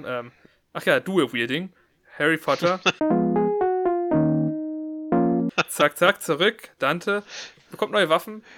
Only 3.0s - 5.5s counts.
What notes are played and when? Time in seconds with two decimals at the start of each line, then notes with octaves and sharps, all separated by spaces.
3.01 D#4
3.10 F3 G#3 B3 F4
3.36 G#4
3.61 F#4
3.86 F4
4.11 D#3 A#3 C#4 D#4
5.12 F3 A#3 C#4 F4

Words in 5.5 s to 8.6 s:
zack, zack, zurück. Dante. Bekommt neue Waffen.